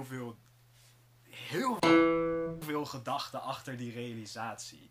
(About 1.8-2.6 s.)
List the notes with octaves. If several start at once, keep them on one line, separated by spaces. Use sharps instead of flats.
E3